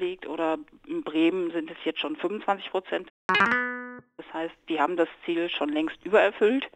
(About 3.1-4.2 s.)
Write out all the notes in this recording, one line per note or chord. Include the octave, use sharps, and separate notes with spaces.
F#3
G#4
G3
A#3
B3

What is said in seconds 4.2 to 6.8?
Das heißt, die haben das Ziel schon längst übererfüllt.